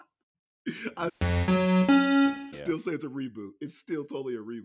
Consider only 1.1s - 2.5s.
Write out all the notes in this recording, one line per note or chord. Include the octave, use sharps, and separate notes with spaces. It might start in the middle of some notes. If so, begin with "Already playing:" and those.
F2
F#3
C#4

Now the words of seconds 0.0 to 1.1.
I Yeah.